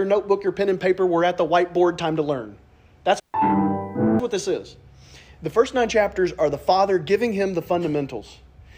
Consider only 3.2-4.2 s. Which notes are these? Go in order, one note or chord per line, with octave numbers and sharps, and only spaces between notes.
A5
G2 D#3 G3 G5 B5
A2 E3 B3